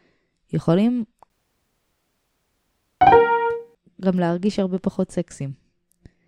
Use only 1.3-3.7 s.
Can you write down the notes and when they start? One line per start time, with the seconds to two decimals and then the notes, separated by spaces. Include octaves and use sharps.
3.01 F#5
3.07 G5
3.12 A#4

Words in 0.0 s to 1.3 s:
יכולים